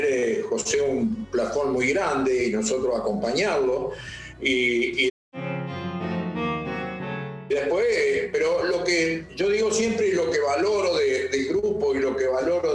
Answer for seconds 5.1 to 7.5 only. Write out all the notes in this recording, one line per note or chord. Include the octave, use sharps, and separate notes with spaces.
C#3 F3 C4
F#2 F3 C4 F4
F#2 F3 A3 D#4 F#4
D#2 D#3 A#3
C3 F#3 C4 F#4
C#3 F#3 A3